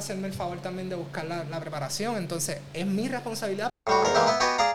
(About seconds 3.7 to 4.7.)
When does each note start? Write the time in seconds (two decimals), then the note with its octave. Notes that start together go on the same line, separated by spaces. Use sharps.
3.87 A2 G3 F#4
4.03 E2 G#2 A#4 A#5
4.15 E3 G#3 A#3 E4 G4
4.27 B3 E4 B4
4.40 B3 F#4 G4 B4 D#5 G#5
4.58 G#4 D5 F5 A#5